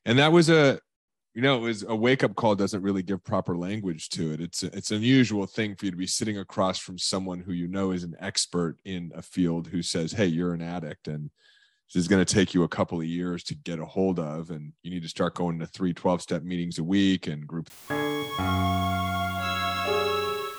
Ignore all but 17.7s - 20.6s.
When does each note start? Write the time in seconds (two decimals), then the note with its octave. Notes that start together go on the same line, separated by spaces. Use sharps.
17.90 D3 G#5 C#6 G#6
18.39 F#2 F5 G#5
19.39 C#5 E6
19.85 G4 G#4 D5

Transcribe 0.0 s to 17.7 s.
And that was a you know, was a wake up call doesn't really give proper language to it. It's it's an unusual thing for you to be sitting across from someone who you know is an expert in a field who says, "Hey, you're an addict," and this is going to take you a couple of years to get a hold of and you need to start going to three 12 step meetings a week and group